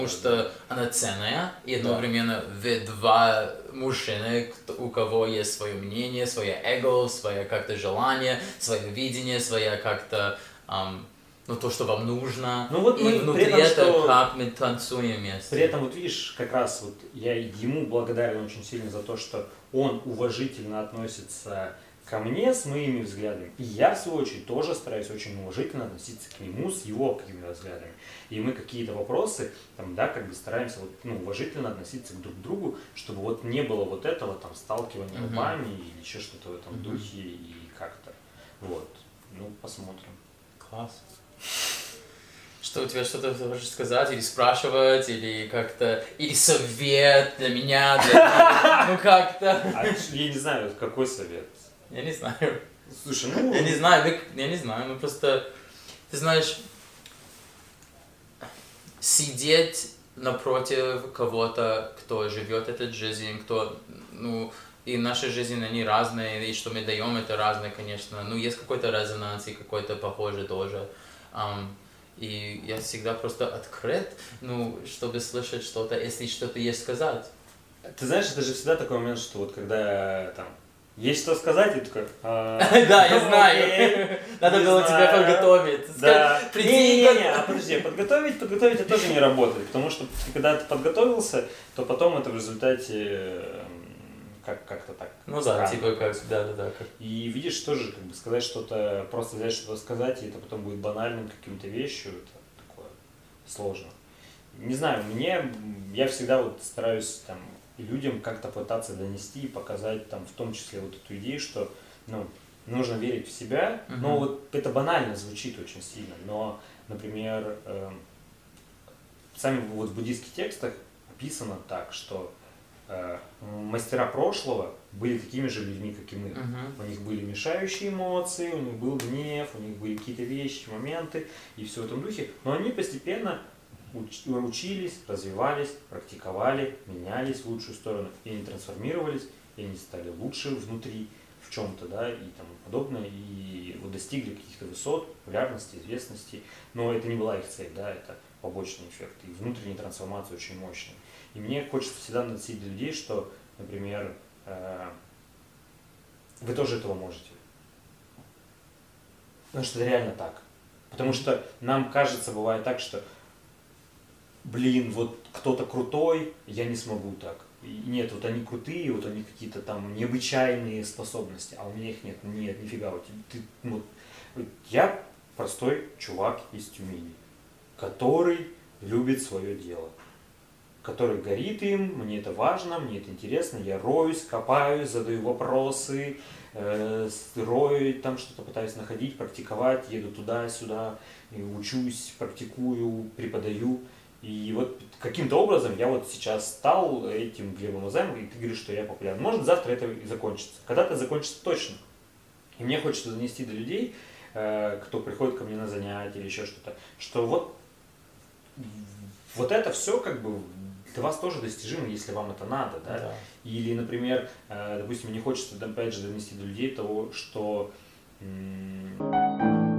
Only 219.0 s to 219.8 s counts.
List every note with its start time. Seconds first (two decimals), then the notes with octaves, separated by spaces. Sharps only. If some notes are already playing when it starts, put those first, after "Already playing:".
Already playing: D#3 G#3 C#4
219.13 F#5
219.40 A2 E3 A3 D4 G5